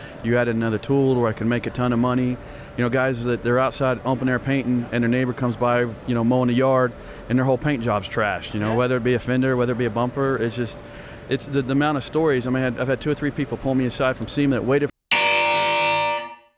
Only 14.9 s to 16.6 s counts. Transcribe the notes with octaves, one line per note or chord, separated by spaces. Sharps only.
D5 A#5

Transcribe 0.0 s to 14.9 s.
You added another tool where I can make a ton of money." You know, guys that they're outside open air painting, and their neighbor comes by, you know, mowing the yard, and their whole paint job's trashed. You know, Yeah. whether it be a fender, whether it be a bumper, it's just. It's the, the amount of stories. I mean, I've had two or three people pull me aside from SEMA that waited